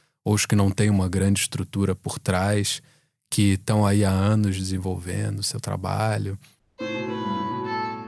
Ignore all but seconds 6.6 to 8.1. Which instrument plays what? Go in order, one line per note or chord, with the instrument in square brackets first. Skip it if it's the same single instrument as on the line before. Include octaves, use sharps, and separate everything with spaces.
[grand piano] A2 [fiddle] C5
[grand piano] B2
[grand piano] A2 [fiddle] B4
[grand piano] G2
A2
B2
[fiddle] A4